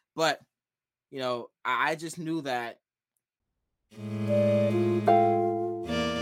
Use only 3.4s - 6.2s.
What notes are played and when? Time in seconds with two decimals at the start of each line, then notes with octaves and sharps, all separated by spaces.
3.96 A2 G#3
4.29 D5
4.72 F4
5.07 F4 A4 F5 G5
5.85 E2 A#3 D5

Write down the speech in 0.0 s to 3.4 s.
But you know, I just knew that